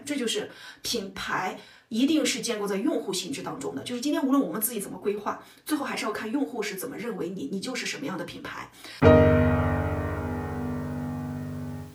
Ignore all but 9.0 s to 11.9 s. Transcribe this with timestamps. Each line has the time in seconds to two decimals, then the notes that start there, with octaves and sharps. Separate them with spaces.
9.02 G1 E2 A#4 D#5